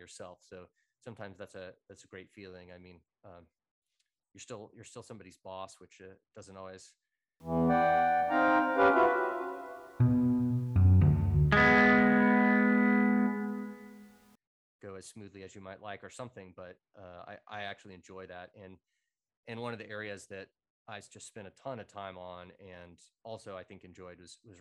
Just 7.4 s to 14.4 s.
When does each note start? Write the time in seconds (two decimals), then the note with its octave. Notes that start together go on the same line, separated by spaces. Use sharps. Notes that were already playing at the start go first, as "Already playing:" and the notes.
7.42 E2 E3
7.69 D5 F#5 G5
8.30 C4 D#4 F5 G5 A#5
8.77 C#4 G4 B4 F5
8.94 F4 F#4 B4 E5
10.00 B2
10.76 F#2
11.01 D2
11.52 G#3 B3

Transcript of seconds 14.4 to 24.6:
go as smoothly as you might like or something. But uh, I I actually enjoy that, and and one of the areas that I just spent a ton of time on, and also I think enjoyed was was